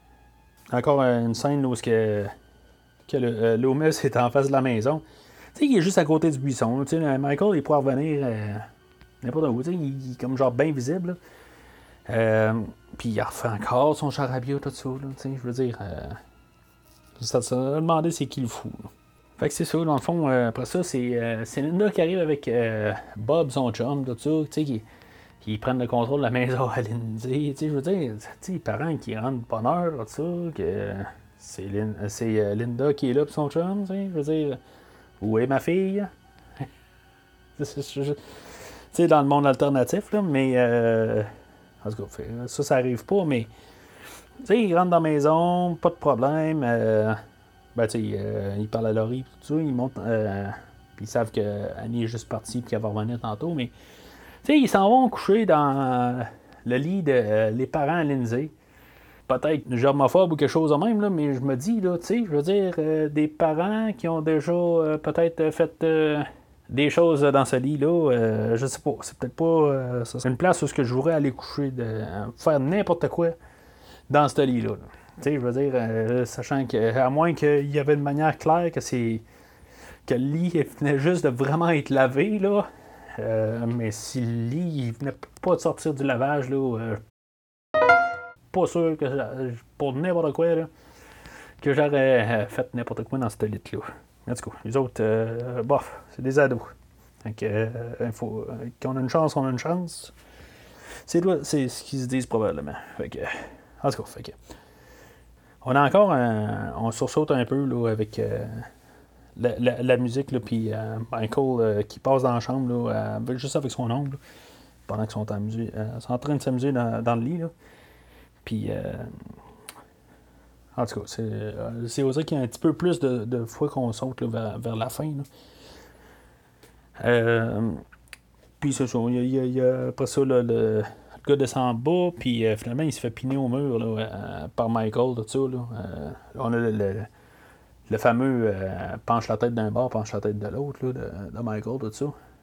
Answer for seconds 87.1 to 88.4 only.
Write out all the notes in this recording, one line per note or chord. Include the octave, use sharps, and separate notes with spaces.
D#5
B4
F5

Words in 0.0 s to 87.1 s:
Encore une scène où que, que le, euh, Loomis est en face de la maison. Tu sais, il est juste à côté du buisson. Tu Michael, il pourrait revenir euh, n'importe où. Il, est comme genre bien visible. Euh, puis il refait encore son charabia, tout ça. tu sais, je veux dire, ça se demander c'est qui le fou. Fait que c'est ça, dans le fond, euh, après ça, c'est euh, Linda qui arrive avec euh, Bob, son chum, ça, tu sais, qui, qui prennent le contrôle de la maison à Lindsay. Tu sais, je veux dire, les parents qui rentrent bonheur, tout ça, que c'est Linda qui est là pour son chum, tu sais, je veux dire, où est ma fille? tu sais, dans le monde alternatif, là, mais. en tout cas, ça, ça arrive pas, mais. Sais, ils rentrent dans la maison, pas de problème. Ben, tu sais, euh, ils parlent à Laurie, tout ça, ils montent, euh, puis ils savent qu'Annie est juste partie, puis qu'elle va revenir tantôt, mais, ils s'en vont coucher dans le lit de euh, les parents à Lindsay. Peut-être germophobe ou quelque chose de même, là, mais je me dis, là, tu sais, je veux dire, des parents qui ont déjà peut-être fait des choses dans ce lit-là, je sais pas, c'est peut-être pas une place où que je voudrais aller coucher, de faire n'importe quoi dans ce lit-là. là tu sais, je veux dire, euh, sachant que, à moins qu'il y avait une manière claire que c'est. que le lit venait juste de vraiment être lavé, là. Euh, mais si le lit venait pas de sortir du lavage, là, euh,